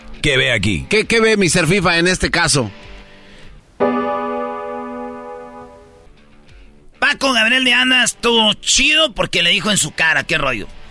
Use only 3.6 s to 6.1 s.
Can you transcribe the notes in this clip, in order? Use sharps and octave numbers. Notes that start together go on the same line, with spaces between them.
B3 G#4 D5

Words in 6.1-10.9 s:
Paco Gabriel de Anda estuvo chido porque le dijo en su cara, qué rollo.